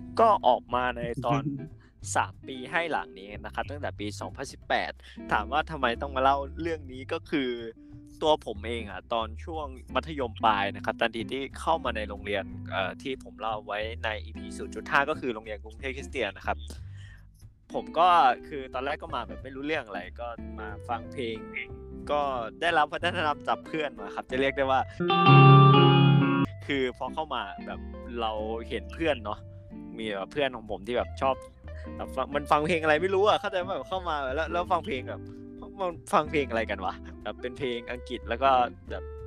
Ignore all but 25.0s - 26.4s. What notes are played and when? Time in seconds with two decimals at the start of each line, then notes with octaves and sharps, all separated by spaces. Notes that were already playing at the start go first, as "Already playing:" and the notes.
Already playing: F3
25.10 G4
25.26 C#2 C#3 F3 G4
25.73 C#2 C#3 F3 G#4
26.21 C#3 F3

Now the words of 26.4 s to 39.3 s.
คือพอเข้ามาแบบเราเห็นเพื่อนเนาะมีแบบเพื่อนของผมที่แบบชอบแบบฟังมันฟังเพลงอะไรไม่รู้อะเข้าใจว่าแบบเข้ามาแล้วแล้วฟังเพลงแบบมันฟังเพลงอะไรกันวะแบบเป็นเพลงอังกฤษแล้วก็แบบ